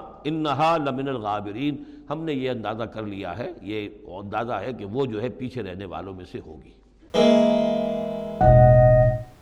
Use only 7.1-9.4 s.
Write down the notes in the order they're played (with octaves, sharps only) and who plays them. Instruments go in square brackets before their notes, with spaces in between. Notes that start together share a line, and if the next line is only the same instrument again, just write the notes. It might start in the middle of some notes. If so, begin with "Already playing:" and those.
[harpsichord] E3 G#3 A#3
[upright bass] E1 A1 [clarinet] D#5 [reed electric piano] F#5